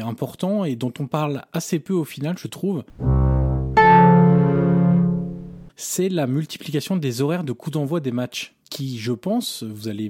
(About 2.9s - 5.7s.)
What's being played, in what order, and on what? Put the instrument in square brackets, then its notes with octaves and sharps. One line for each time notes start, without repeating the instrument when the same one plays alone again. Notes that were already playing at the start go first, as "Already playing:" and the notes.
[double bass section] C2
[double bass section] C#3 F3 [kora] A4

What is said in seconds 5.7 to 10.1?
C'est la multiplication des horaires de coup d'envoi des matchs qui, je pense, vous allez